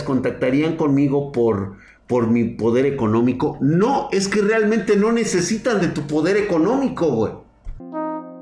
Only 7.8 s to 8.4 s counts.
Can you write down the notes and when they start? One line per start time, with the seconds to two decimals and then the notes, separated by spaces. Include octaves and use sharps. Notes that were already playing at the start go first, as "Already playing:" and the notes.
Already playing: F3 C4 F4
7.93 D#4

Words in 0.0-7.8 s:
contactarían conmigo por, por mi poder económico? No, es que realmente no necesitan de tu poder económico, güey.